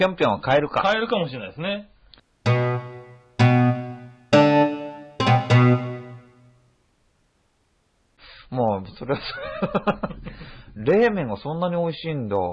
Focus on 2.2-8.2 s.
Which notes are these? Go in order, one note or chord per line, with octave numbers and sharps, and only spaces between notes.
B2 B3
B2 B3
D3 D4
C4
B2 B3
B2 B3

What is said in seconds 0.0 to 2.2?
ぴょんぴょんは買えるか。買えるかもしれないですね。